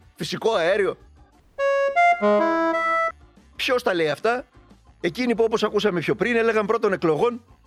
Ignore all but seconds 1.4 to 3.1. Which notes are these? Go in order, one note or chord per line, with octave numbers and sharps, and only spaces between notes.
C#5
F5
G#3
E4
E5